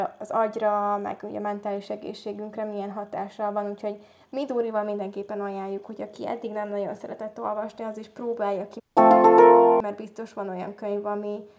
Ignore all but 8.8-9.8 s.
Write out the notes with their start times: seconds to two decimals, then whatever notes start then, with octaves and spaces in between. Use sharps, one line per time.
8.97 F3 A3 C4 A4
9.11 F4
9.24 A4
9.38 A#4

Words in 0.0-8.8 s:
az agyra, meg ugye a mentális egészségünkre milyen hatással van, úgyhogy mi Dórival mindenképpen ajánljuk, hogy aki eddig nem nagyon szeretett olvasni, az is próbálja ki,